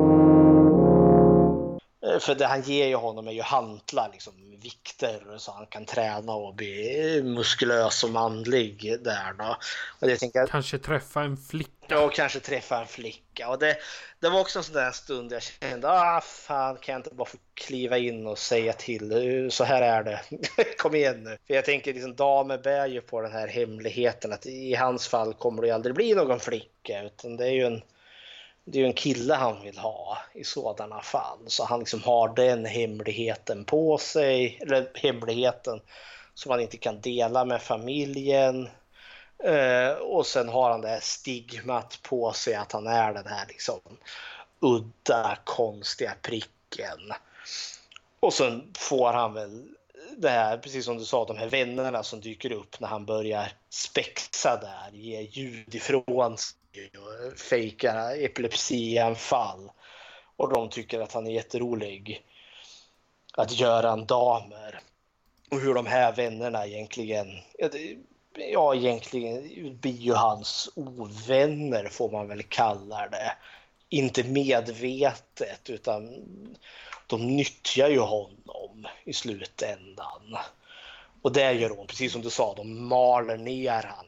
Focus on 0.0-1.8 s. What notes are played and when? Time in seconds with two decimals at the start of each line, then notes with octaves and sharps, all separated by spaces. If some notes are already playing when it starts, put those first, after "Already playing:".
Already playing: F2 D#3
0.69 D#2 C#3 F3